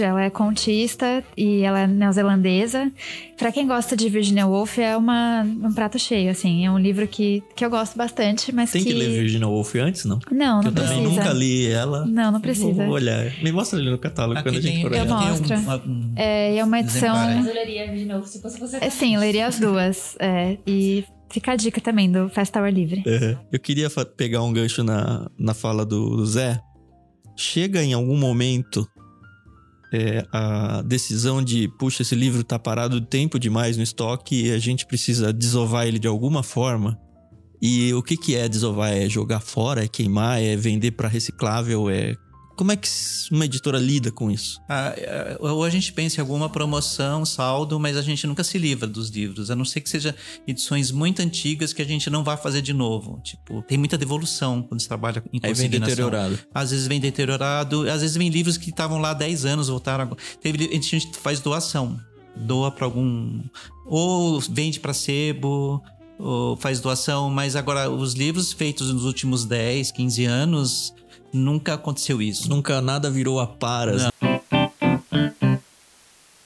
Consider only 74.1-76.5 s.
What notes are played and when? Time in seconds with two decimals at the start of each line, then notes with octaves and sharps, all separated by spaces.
74.22 C2 B2 G3 C4 E4
74.52 E2 C3 G3 D4 G4
74.82 E2 C3 F3 B3 D4
75.12 E2 D3 A3
75.42 C2 C3 G3